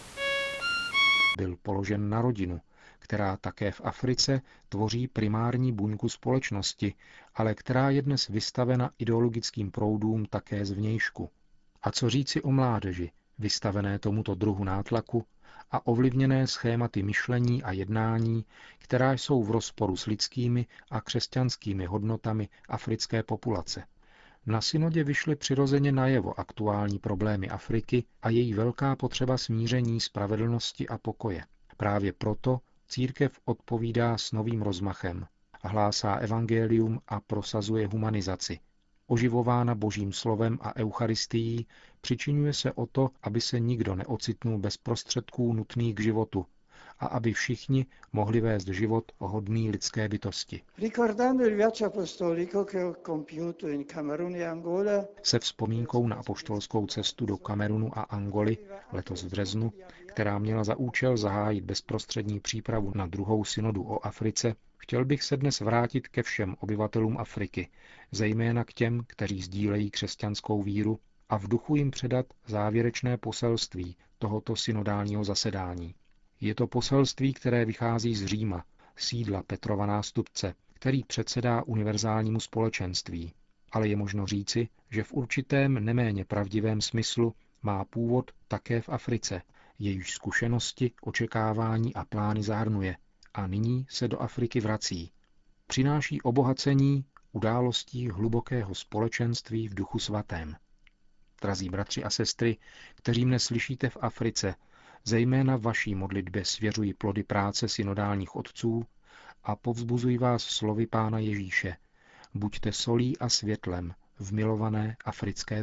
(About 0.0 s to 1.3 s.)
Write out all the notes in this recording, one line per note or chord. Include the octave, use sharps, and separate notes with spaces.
C#5
F6
C#6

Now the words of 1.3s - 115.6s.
byl položen na rodinu, která také v Africe tvoří primární buňku společnosti, ale která je dnes vystavena ideologickým proudům také zvnějšku. A co říci o mládeži, vystavené tomuto druhu nátlaku a ovlivněné schématy myšlení a jednání, která jsou v rozporu s lidskými a křesťanskými hodnotami africké populace. Na synodě vyšly přirozeně najevo aktuální problémy Afriky a její velká potřeba smíření, spravedlnosti a pokoje. Právě proto církev odpovídá s novým rozmachem, hlásá evangelium a prosazuje humanizaci, oživována božím slovem a eucharistií, přičinuje se o to, aby se nikdo neocitnul bez prostředků nutných k životu a aby všichni mohli vést život hodný lidské bytosti. E se vzpomínkou na apoštolskou cestu do Kamerunu a Angoly letos v březnu, která měla za účel zahájit bezprostřední přípravu na druhou synodu o Africe, Chtěl bych se dnes vrátit ke všem obyvatelům Afriky, zejména k těm, kteří sdílejí křesťanskou víru a v duchu jim předat závěrečné poselství tohoto synodálního zasedání. Je to poselství, které vychází z Říma, sídla Petrova nástupce, který předsedá univerzálnímu společenství. Ale je možno říci, že v určitém neméně pravdivém smyslu má původ také v Africe, jejíž zkušenosti, očekávání a plány zahrnuje, a nyní se do Afriky vrací. Přináší obohacení událostí hlubokého společenství v duchu svatém. Drazí bratři a sestry, kteří mne slyšíte v Africe, zejména vaší modlitbě svěřuji plody práce synodálních otců a povzbuzuji vás slovy Pána Ježíše. Buďte solí a světlem v milované africké